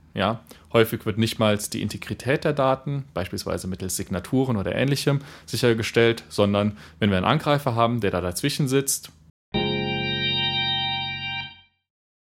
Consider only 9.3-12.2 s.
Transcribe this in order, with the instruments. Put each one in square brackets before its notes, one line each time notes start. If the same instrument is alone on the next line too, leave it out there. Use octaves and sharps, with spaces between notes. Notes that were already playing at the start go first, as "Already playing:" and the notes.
[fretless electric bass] F#1 F3 G#3 [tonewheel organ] G5 A#5